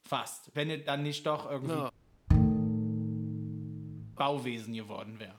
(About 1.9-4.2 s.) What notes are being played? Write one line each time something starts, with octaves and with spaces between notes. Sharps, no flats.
A2 D#3